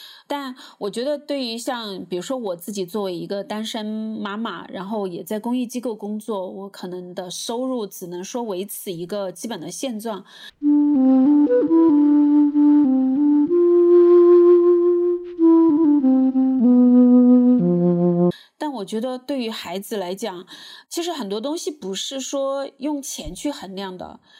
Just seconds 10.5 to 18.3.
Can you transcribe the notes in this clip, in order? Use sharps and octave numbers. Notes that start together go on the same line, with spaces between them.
D4
C4
D4
B4
D4
E4
D4
D4
C4
D4
F4
E4
D4
E4
D4
C4
C4
A3
B3
F3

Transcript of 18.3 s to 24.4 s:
但我觉得对于孩子来讲，其实很多东西不是说用钱去衡量的，